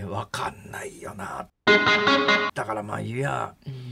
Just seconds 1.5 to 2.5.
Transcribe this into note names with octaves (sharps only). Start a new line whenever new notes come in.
G#3 G#4
G#3
C#4
G#3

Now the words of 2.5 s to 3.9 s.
だからまあ、いや、